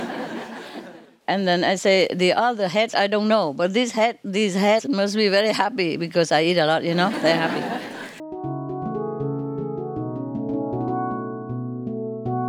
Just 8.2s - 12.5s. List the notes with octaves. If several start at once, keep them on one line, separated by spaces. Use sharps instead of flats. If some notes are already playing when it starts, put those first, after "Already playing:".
Already playing: D#4
F#4
C#3 E4
F#4
E3 A3
G#4
C#3 A4
A4
E3 A3 G#4
F#4
B2 D#4
C#4
A3 C#4
C#4
D#4
B2 F#4
E4
F#4
A3
B2
A3
B2 F#4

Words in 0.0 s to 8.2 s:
and then I say the other heads I don't know, but this head these heads must be very happy because I eat a lot, you know. They're happy.